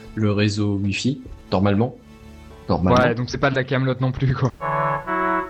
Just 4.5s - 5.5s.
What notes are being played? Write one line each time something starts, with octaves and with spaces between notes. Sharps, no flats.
D3 E3 C#5
F#3 E4 F#4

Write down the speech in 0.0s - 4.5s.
le réseau Wi-Fi, normalement. Normalement. Ouais, donc c'est pas de la camelote non plus quoi.